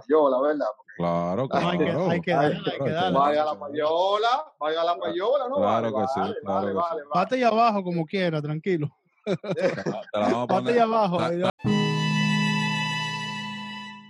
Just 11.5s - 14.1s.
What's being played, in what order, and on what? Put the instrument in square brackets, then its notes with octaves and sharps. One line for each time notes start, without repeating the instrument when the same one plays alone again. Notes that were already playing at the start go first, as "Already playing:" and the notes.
[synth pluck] B2 D#3 G#3 [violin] A5 B5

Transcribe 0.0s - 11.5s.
payola, ¿verdad? Claro, No, hay que, claro. hay que darle, hay que Claro, darle. Vaya a la payola, vaya a la payola, ¿no? Claro vale, que sí, vale, claro vale, que vale, vale. Pate ahí abajo como quiera, tranquilo. Te la vamos a Pate poner- ahí abajo.